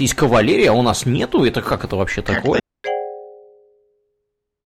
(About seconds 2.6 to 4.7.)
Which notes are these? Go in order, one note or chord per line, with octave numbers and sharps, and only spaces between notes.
G#4 C5 D5 F#5 G5